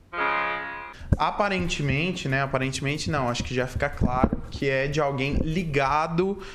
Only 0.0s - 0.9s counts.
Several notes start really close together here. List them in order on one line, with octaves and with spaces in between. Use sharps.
F3 G#3 C#3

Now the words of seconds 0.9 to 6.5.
aparentemente, né? Aparentemente não, acho que já fica claro que é de alguém ligado